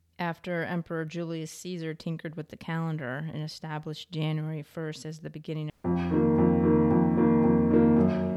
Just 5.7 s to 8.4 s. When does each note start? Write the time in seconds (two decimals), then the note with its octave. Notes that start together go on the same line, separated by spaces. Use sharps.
5.84 F2
6.11 D#3 A#3
6.38 F2
6.63 D#3 A#3
6.90 F2
7.17 D#3 A#3
7.43 F2
7.70 D#3 A#3
7.97 F#2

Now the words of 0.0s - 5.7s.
after Emperor Julius Caesar tinkered with the calendar and established January 1st as the beginning